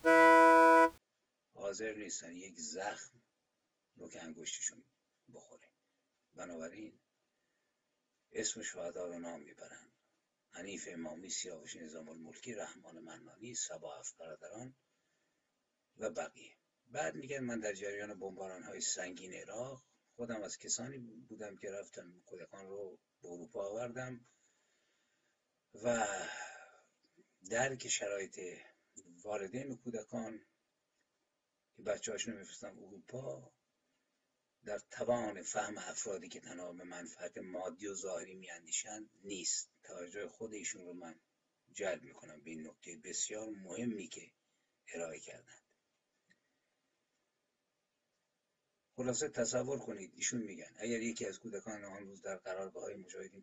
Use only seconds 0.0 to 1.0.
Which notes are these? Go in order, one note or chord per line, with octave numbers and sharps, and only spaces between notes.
E4 B4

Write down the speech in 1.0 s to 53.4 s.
حاضر نیستن یک زخم نوک انگشتشون بخوره. بنابراین اسم شهدا رو نام می‌برن حنیف امامی سیاوش نظام الملکی رحمان منانی سبا هفت برادران و بقیه. بعد میگن من در جریان بمباران های سنگین عراق خودم از کسانی بودم که رفتم کودکان رو به اروپا آوردم و درک شرایط واردین کودکان که بچه هاشون میفرستن اروپا در توان فهم افرادی که تنها به منفعت مادی و ظاهری میاندیشند نیست. توجه خود ایشون رو من جلب می‌کنم به این نکته بسیار مهمی که ارائه کردند. خلاصه تصور کنید ایشون میگن اگر یکی از کودکان آن روز در قرارگاه های مجاهدین